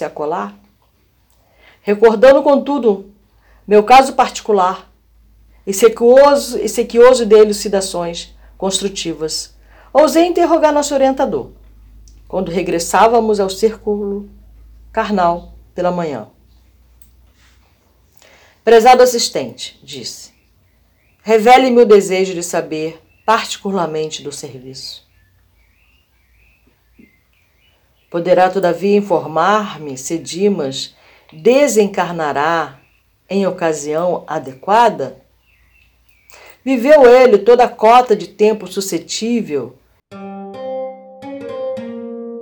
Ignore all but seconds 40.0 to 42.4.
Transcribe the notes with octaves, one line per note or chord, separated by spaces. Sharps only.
G3
C4
C#4
A#3
C4
A#3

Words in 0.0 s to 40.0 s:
acolá. Recordando, contudo, meu caso particular e sequioso, de elucidações construtivas, ousei interrogar nosso orientador quando regressávamos ao círculo carnal pela manhã. Prezado assistente, disse, revele-me o desejo de saber particularmente do serviço. Poderá, todavia, informar-me se Dimas desencarnará em ocasião adequada? Viveu ele toda a cota de tempo suscetível